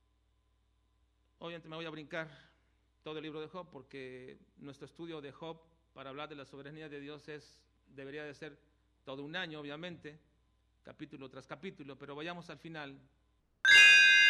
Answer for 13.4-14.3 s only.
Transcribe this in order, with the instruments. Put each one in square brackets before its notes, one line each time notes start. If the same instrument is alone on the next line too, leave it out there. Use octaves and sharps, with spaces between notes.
[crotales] G6
G#6
C7
F7
D#7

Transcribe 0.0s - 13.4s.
Obviamente me voy a brincar todo el libro de Job porque nuestro estudio de Job para hablar de la soberanía de Dios es debería de ser todo un año, obviamente, capítulo tras capítulo, pero vayamos al final